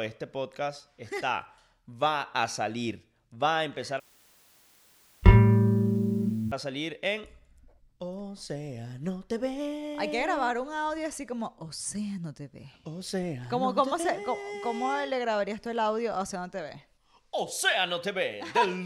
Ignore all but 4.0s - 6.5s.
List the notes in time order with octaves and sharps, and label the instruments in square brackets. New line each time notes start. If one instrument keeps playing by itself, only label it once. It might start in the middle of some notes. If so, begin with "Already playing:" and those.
[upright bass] A2 [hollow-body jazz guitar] G3